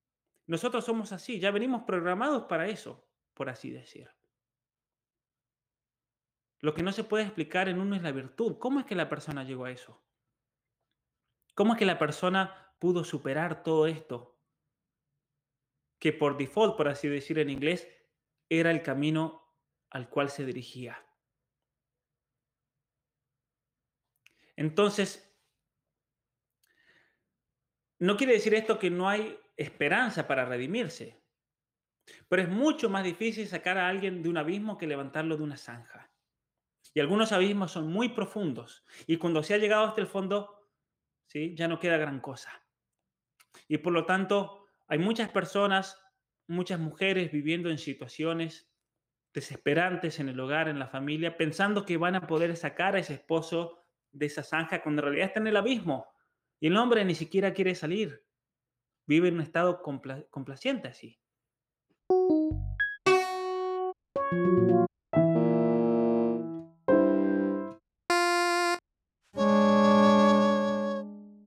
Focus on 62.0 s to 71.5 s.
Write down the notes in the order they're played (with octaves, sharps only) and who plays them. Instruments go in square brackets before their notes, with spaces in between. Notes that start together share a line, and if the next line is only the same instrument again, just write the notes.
[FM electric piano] F#4
D#4
G1
G#6
[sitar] F#4
[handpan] C#5
F3
F#3
A#2
F4
[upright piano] E3 E5
[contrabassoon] A#2
[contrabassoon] G2 [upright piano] E4 C5
[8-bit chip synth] F4
[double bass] G#3 D4 [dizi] C#5